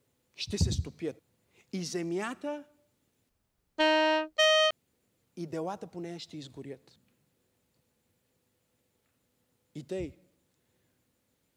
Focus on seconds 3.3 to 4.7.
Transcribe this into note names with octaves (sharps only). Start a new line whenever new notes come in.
D#4
D#5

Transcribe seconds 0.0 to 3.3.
ще се стопят. И земята